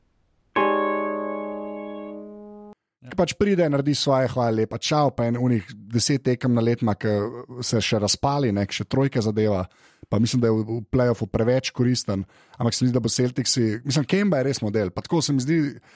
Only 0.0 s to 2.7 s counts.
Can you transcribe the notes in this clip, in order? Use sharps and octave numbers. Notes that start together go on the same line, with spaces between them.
G#3 D#4 G4 C#5 D5 G#5 C6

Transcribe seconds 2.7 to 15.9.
Ki pač pride, naredi svoje, hvala lepa, čau, pa en unih deset tekem na let, ki se še razpali, nek še trojke zadeva. Pa mislim, da je v, v playoffu preveč koristen. Ampak se mi zdi, da bo Celtic si, mislim, Kemba je res model. Pa tako se mi zdi,